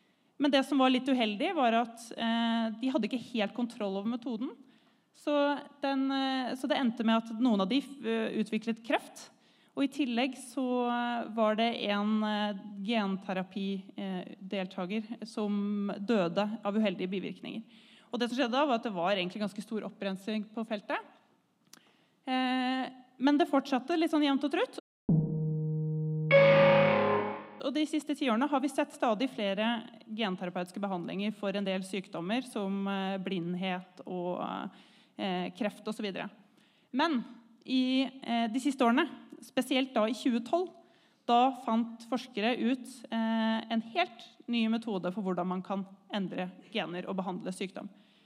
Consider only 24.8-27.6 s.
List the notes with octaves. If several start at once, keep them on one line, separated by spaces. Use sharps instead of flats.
D#3
G#2 C#5